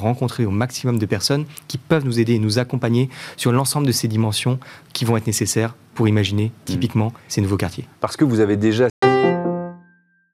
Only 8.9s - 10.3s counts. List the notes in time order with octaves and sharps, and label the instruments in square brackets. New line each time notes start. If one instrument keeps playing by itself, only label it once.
[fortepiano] C3 [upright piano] G4
[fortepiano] F3
F3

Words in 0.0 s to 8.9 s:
rencontrer au maximum de personnes qui peuvent nous aider et nous accompagner sur l'ensemble de ces dimensions qui vont être nécessaires pour imaginer typiquement ces nouveaux quartiers Parce que vous avez déjà,